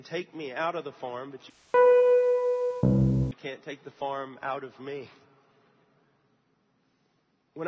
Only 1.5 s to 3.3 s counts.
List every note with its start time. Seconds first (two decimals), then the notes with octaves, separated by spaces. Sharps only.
1.74 B4
2.83 C2